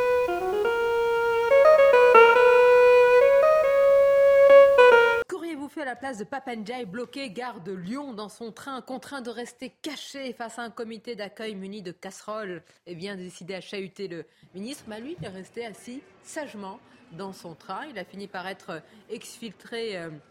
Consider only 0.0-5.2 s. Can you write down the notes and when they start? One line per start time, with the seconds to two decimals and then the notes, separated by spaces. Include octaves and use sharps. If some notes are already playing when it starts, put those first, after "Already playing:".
Already playing: B4
0.28 F4
0.40 F#4
0.52 G#4
0.65 A#4
1.50 C#5
1.64 D#5
1.78 C#5
1.93 B4
2.14 A#4
2.35 B4
3.21 C#5
3.42 D#5
3.63 C#5
4.49 C#5
4.78 B4
4.91 A#4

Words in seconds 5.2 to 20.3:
Qu'auriez-vous fait à la place de Papanjay, bloqué gare de Lyon dans son train, contraint de rester caché face à un comité d'accueil muni de casseroles et bien décidé à chahuter le ministre? Bah, Lui, il est resté assis sagement dans son train. Il a fini par être exfiltré.